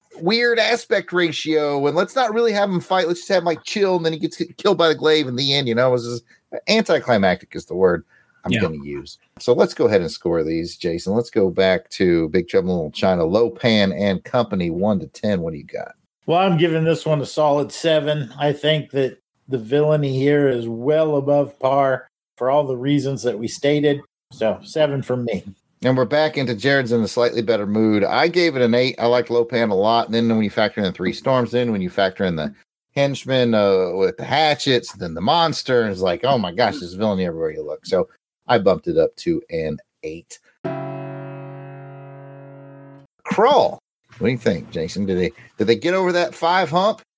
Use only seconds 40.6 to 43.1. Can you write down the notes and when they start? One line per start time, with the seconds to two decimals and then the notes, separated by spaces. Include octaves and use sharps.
40.64 C#3 F#3 E4 G5